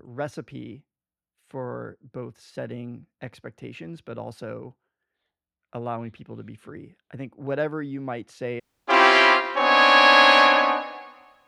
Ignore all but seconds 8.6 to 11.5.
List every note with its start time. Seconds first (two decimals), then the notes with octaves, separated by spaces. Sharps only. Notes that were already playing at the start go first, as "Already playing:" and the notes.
8.89 C4 C#4 E4 F4 G4
9.57 B3 C4 D4 D#4 C#5 G#5